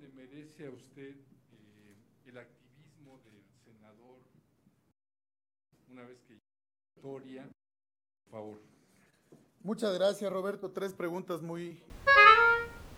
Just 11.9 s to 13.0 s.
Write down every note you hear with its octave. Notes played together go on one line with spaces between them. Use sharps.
C#5
G#4
A4
A#4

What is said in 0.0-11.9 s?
le merece a usted eh, el activismo del senador una vez que historia? Por favor. Muchas gracias, Roberto. Tres preguntas muy